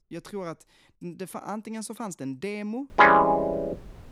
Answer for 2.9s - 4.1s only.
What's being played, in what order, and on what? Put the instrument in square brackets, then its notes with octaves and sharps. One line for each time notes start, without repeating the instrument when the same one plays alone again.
[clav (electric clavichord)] E3 G3 G#3 C4 C#4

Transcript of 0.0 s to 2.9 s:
jag tror att det, antingen så fanns det en demo